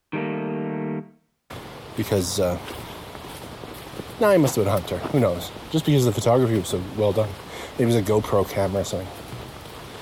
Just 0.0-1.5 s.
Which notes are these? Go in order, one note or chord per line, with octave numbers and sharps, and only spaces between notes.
D#3 G3 A3 A#3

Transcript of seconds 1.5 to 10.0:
because uh, no, he must have been a hunter. Who knows? Just because the photography was so well done. Maybe it was a GoPro camera or something.